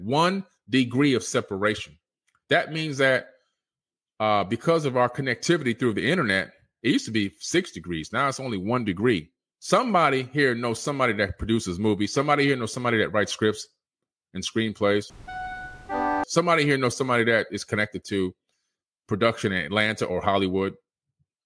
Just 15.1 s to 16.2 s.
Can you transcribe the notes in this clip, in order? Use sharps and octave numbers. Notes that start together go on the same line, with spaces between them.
F#5
B3 D4 G4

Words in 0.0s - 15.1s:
One degree of separation. That means that uh, because of our connectivity through the internet, it used to be six degrees. Now it's only one degree. Somebody here knows somebody that produces movies. Somebody here knows somebody that writes scripts and screenplays.